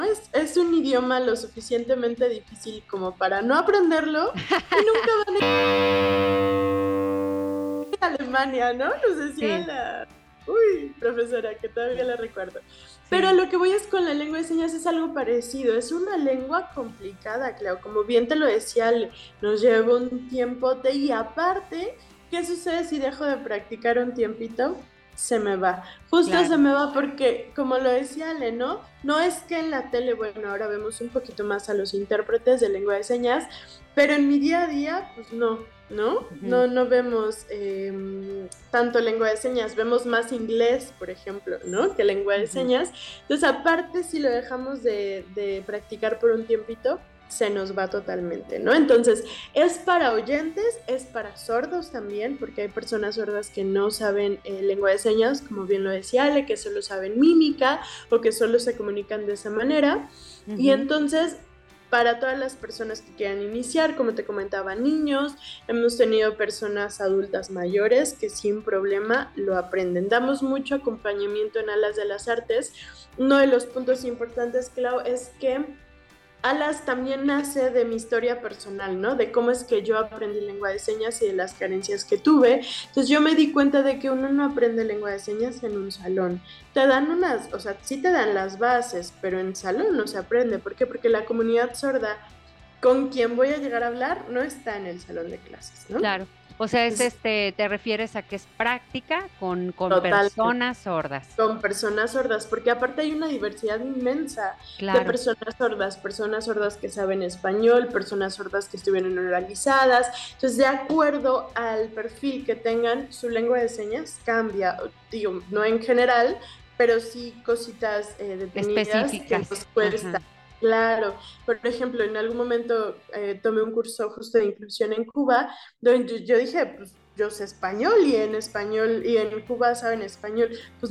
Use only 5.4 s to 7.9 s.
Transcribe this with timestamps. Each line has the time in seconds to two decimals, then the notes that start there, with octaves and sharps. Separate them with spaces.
5.42 D4 B4